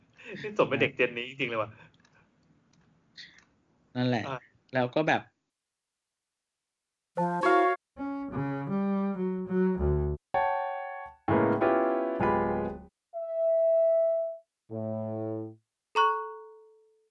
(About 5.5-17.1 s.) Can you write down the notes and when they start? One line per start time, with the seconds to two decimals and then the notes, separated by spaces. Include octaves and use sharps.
7.17 F3 C5 A5
7.43 E4 F#4 C#5 F5
7.98 C#4
8.31 C#3
8.69 G3
9.17 F#3
9.47 F#3
9.78 D2
10.34 C#5 F#5 G5 A5
11.28 A2 C#3 G#3 A#3 B3
11.61 B3 C#4 E4 F4 G4
12.20 D1 G#3 B3 F4 G4 B5
13.15 E5
14.71 A2
15.95 A4 A#5 C#6 F#6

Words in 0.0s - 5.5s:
นี่สมเป็นเด็กเจนนี้จริงเลยว่ะนั่นแหละแล้วก็แบบ